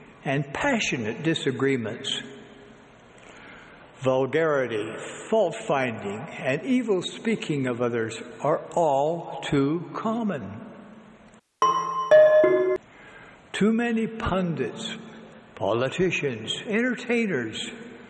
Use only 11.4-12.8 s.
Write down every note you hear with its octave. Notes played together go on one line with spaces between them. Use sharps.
C6
D#5
F#4